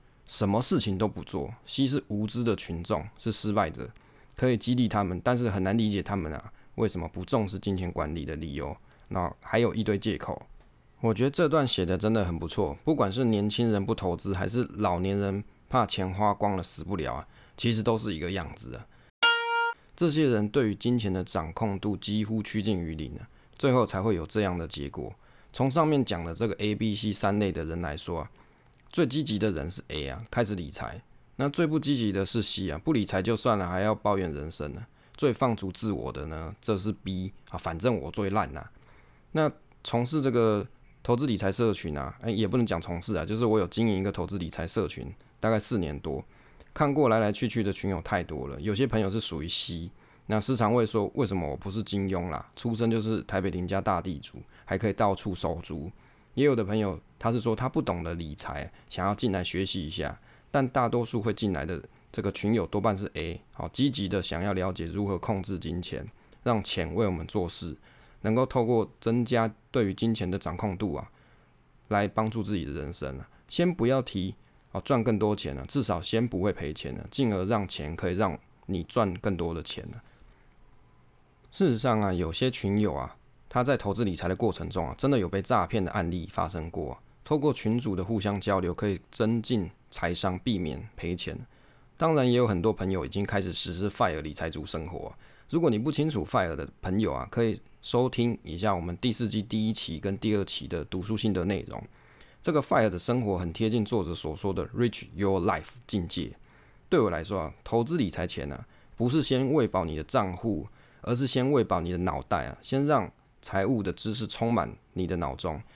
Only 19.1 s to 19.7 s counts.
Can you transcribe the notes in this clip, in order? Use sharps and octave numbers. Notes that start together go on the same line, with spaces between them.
A#4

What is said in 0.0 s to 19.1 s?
什么事情都不做；C 是无知的群众，是失败者，可以激励他们，但是很难理解他们啊。为什么不重视金钱管理的理由？那还有一堆借口。我觉得这段写的真的很不错。不管是年轻人不投资，还是老年人怕钱花光了死不了啊，其实都是一个样子啊。